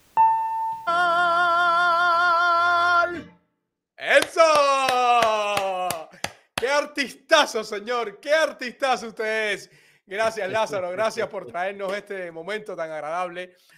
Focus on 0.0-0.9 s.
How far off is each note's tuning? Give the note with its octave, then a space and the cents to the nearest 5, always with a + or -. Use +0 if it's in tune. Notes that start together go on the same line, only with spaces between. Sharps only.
A5 +30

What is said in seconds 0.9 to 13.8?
¡Eso! ¡Qué artistazo, señor! ¡Qué artistazo usted es! Gracias, Lázaro. Gracias por traernos este momento tan agradable.